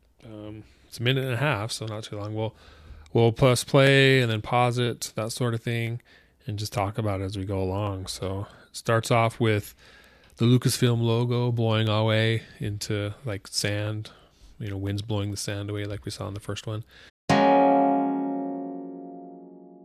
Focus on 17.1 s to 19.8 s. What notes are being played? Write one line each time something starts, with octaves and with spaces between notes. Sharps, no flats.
F3 F#3 G#3 A#3 C#4